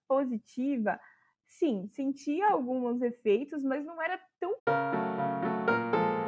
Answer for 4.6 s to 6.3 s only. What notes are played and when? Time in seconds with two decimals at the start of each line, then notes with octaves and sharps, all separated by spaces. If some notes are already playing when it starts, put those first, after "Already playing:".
4.67 C#3 A#4
4.93 F#3 A3
5.18 C#3
5.42 F#3 A3
5.68 A#2 A#4
5.93 F3 G#3 A4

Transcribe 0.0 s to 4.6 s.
positiva, sim, sentia alguns efeitos, mas não era tão